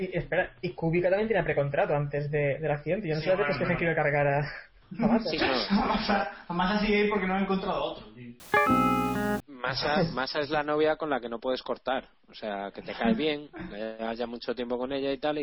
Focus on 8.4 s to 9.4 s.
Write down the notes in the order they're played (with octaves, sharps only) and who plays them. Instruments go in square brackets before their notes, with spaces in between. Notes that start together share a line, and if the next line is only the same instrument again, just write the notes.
[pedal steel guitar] G#4 D5
[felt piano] B1 C4 [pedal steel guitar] G#4 E6
[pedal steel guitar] G#3